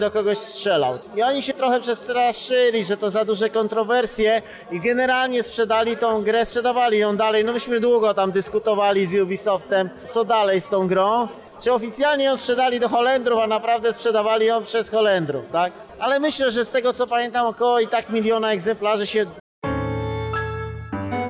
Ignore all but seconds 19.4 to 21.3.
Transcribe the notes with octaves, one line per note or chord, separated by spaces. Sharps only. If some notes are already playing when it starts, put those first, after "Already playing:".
D#2 A2 D#3 C4 C#4 A4
E6 G#6
G2 C#6
A#3 B3 G#4 A#4 F#5